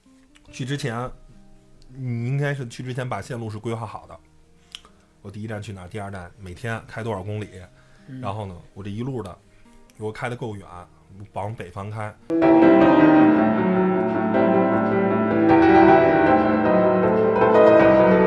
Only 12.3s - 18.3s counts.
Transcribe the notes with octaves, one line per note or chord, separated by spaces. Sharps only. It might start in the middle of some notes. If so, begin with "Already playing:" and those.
Already playing: E3
D#2 E4 G4
G3 C4 E4
D#2 D#4
D#3
A2
A2
F#3
F#3
A2
A2
G3 C4 E4
G3
A2
G3
A2
E3
E2 G4
F#4
G3
E4 G4
E2 E4 G4
D#3
A2 C5 E5
A2
F#3 B4 D#5
F#3
A2 A4 C5
G3
B4
A2 A4 C5
B4 D#5
E3
B4 D#5
C2 B4 D#5
F#3
A4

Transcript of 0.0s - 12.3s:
去之前，你应该是去之前把线路是规划好的。我第一站去哪儿？第二站每天开多少公里？嗯然后呢，我这一路的，如果开的够远，往北方开，